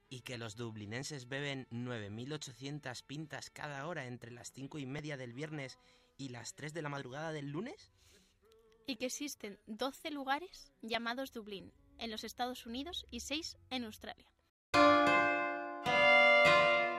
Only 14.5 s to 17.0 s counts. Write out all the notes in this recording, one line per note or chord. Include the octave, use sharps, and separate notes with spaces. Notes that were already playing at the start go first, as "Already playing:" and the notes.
D4 F4 G#5
C5
B3 D5 F5
F4 D#5 E5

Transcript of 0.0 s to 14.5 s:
Y que los dublinenses beben 9.800 pintas cada hora entre las cinco y media del viernes y las 3 de la madrugada del lunes? y que existen 12 lugares llamados Dublín en los Estados Unidos y 6 en Australia.